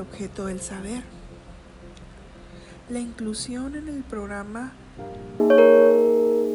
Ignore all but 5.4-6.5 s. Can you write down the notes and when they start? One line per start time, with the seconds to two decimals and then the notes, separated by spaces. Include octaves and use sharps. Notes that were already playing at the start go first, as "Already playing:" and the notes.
Already playing: A#3 D#4 G#4
5.50 C#5
5.58 A#4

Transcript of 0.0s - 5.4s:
objeto del saber. La inclusión en el programa